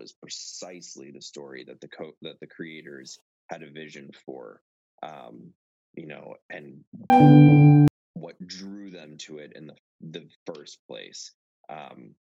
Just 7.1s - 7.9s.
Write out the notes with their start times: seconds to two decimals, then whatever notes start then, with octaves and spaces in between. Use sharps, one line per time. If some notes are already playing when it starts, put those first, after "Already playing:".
Already playing: B3 G5
7.20 D3
7.48 D3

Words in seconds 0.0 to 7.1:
is precisely the story that the co- that the creators had a vision for um, you know and